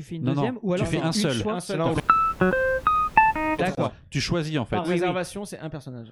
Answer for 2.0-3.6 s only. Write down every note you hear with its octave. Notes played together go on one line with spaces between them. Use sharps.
E6
F#3
C5
D#6
A5
D#4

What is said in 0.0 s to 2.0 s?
fais une Non, deuxième non, ou alors tu fais un seul. fois Un seul l'autre.